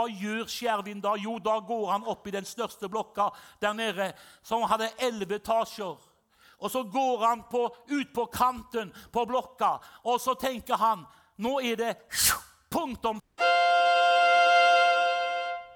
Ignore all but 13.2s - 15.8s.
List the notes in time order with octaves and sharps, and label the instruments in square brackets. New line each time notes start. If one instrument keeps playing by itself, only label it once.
[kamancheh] C5 F5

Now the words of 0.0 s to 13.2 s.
hva gjør Skjervin da? Jo, da går han opp i den største blokka der nede, som hadde elleve etasjer. Og så går han på, ut på kanten på blokka, og så tenker han nå er det punktum